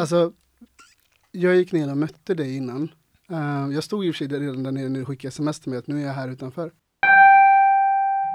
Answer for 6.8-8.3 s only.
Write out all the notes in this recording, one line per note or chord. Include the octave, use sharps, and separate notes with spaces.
G5